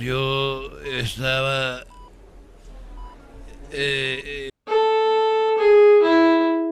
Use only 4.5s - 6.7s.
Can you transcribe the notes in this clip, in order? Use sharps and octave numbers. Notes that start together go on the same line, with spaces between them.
A4
G#4
E4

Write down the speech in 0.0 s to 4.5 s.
yo estaba... Eh,